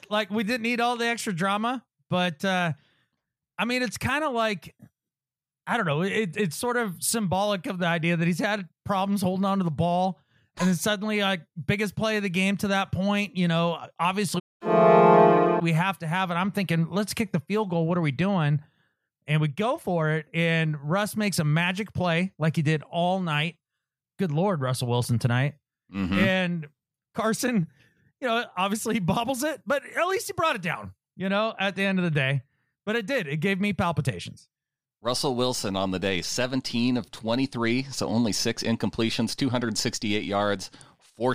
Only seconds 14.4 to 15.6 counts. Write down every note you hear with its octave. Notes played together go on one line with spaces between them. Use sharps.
D#3 F3 G#3 A3